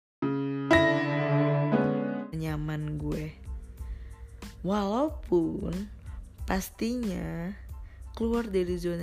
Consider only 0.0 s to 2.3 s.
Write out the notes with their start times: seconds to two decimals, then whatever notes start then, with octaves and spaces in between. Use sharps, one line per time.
0.22 C#3
0.71 D3 E4 A#6
1.72 G#3 B3 C#4